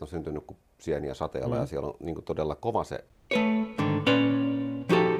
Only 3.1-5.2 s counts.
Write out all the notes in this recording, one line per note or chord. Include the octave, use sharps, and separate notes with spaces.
A3 B4 C#5
G#2 D3 D#3
A#2 C#4 B4 C#5 D5 C6
F3 D#4 F#4 G4 A4